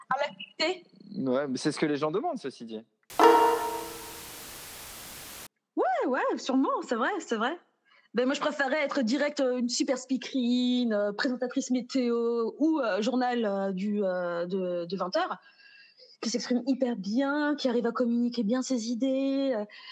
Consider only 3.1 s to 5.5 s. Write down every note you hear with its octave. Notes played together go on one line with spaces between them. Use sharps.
E4 A4 A#4